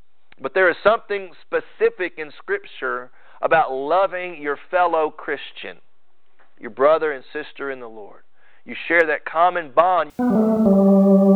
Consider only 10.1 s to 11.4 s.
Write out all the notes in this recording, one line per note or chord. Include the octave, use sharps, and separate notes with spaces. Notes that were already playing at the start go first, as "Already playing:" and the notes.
B3
G3
A3
G3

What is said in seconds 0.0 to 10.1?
but there is something specific in Scripture about loving your fellow Christian, your brother and sister in the Lord. You share that common bond.